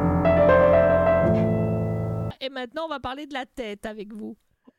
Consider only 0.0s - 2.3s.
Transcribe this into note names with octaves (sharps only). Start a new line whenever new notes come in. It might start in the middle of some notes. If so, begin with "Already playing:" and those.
Already playing: F1 E2 D3
E5
D5
C5
D5
E5
E5
E5
A1 A2 F3 A3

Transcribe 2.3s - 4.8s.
Et maintenant, on va parler de la tête avec vous.